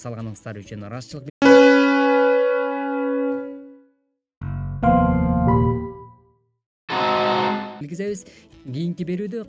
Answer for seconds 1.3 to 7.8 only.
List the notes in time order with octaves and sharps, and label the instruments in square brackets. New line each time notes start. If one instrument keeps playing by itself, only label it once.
[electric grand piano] C#4 B4
[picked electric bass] F#1
[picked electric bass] F1 D#2 A#3 [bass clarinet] F3 [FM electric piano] B3 F5 C6
[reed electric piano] A#2 G4 B5
[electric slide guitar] G#3 C4 D#4 F#4 A4